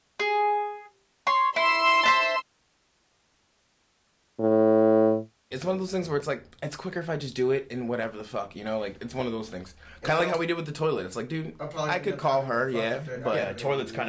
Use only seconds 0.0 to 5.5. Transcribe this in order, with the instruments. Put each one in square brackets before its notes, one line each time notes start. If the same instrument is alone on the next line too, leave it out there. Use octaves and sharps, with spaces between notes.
[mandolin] G#4
C#5 C6
[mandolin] E4 [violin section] C6 E6
[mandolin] C5 E5 A5
[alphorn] A2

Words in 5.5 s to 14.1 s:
It's one of those things where it's like it's quicker if I just do it and whatever the fuck, you know. Like it's one of those things. Kind of like how we did with the toilet. It's like, dude, I'll probably I end could call her, yeah, but yeah, toilet's kind